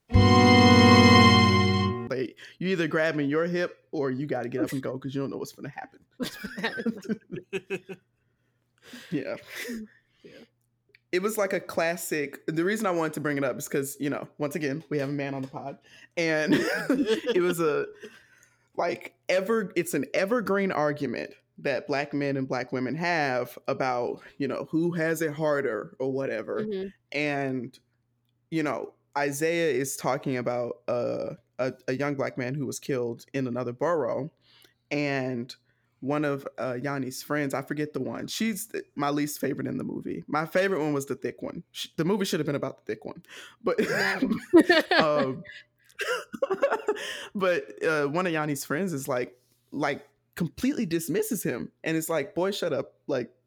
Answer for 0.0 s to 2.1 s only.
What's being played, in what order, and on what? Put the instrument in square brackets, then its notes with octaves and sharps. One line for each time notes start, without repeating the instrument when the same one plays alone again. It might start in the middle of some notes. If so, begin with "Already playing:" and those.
[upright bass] G2 [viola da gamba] A#2 A#3 [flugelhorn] B3 [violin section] F#4 C6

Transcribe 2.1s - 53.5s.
Like, you either grabbing your hip or you got to get up and go because you don't know what's gonna happen. yeah. Yeah it was like a classic. The reason I wanted to bring it up is because you know, once again, we have a man on the pod, and it was a like ever. It's an evergreen argument that black men and black women have about you know who has it harder or whatever, mm-hmm. and you know Isaiah is talking about a, a young black man who was killed in another borough, and one of uh, Yanni's friends. I forget the one. She's my least favorite in the movie. My favorite one was the thick one. She, the movie should have been about the thick one, but um, but uh, one of Yanni's friends is like like completely dismisses him, and it's like, boy, shut up, like.